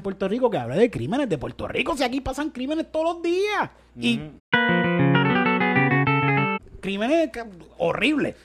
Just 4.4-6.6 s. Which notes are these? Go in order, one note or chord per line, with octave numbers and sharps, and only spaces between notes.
A#3 B4
F3
F3
C#3
F#3 A#4
A4
B3
G4
F#3 A4
B3 G#4
C#3 G4
C#3 F#4
C#3 A4
C#3
G#4
G3 A4